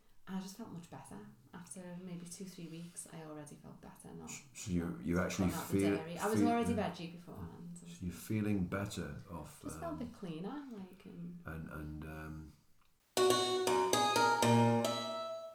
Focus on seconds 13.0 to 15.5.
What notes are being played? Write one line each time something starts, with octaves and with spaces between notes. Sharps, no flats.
F#4
F#4
F#2
G#4
A#4
A#2
E5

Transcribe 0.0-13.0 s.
I just felt much better. After maybe two, three weeks, I already felt better. Not, So you you actually feel. I was feel- already yeah. veggie beforehand. So you're feeling better off, just felt a um, bit cleaner. Like, um, and and um,